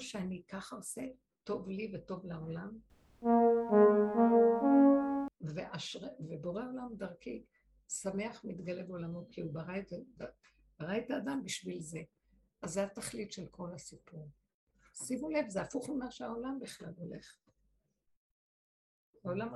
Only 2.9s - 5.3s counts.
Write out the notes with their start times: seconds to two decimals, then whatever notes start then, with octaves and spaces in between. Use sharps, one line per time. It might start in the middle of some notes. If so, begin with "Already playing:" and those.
3.24 A#3
3.71 G#3
4.16 A#3
4.62 C#4